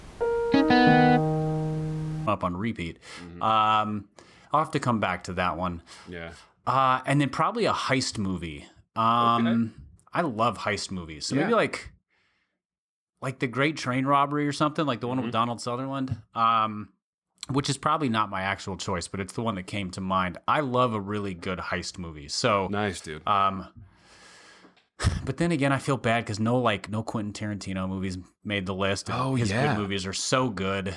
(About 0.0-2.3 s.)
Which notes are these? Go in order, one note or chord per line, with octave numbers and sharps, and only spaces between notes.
A#4
C#4 D#4
B3
D#3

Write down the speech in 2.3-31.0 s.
up on repeat. Mm-hmm. Um, I'll have to come back to that one. Yeah, uh, and then probably a heist movie. Um, okay. I love heist movies. So yeah. maybe like like the Great Train Robbery or something, like the one mm-hmm. with Donald Sutherland. Um, which is probably not my actual choice, but it's the one that came to mind. I love a really good heist movie. So nice, dude. Um, but then again, I feel bad because no like no Quentin Tarantino movies made the list. oh his yeah, good movies are so good.